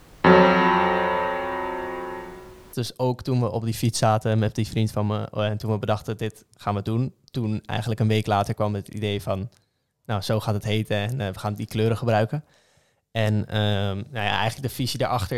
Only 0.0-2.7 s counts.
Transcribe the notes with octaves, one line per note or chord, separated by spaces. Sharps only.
F2 F#3